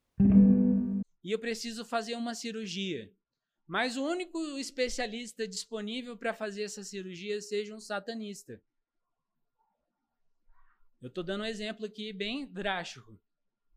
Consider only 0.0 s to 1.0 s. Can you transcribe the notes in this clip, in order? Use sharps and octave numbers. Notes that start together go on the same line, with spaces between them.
G3 G#3 B3 C4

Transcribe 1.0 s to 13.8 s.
e eu preciso fazer uma cirurgia, mas o único especialista disponível para fazer essa cirurgia seja um satanista. Eu estou dando um exemplo aqui bem drástico.